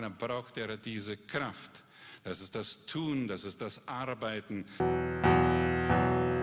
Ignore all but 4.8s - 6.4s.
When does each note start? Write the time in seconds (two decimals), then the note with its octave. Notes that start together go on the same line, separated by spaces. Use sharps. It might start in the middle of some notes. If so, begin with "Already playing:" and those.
Already playing: E2 B2 F#3
5.24 E2 B2 F#3
5.90 E2 B2 F#3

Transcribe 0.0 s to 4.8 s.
dann braucht er diese Kraft. Das ist das Tun, das ist das Arbeiten,